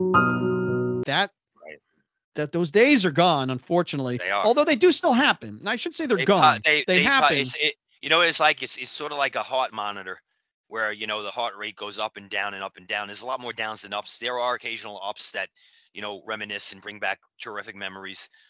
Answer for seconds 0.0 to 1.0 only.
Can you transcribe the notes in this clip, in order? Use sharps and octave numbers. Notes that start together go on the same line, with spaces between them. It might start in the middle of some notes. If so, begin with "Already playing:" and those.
Already playing: F#3
B2 D#6 F6
F#3
B2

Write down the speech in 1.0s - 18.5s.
That Right. that those days are gone, unfortunately. They are. Although they do still happen. And I should say they're They gone. they, they, they happen. it's- it, you know it's like? It's it's sort of like a heart monitor, where you know the heart rate goes up and down and up and down. There's a lot more downs than ups. There are occasional ups that you know reminisce and bring back terrific memories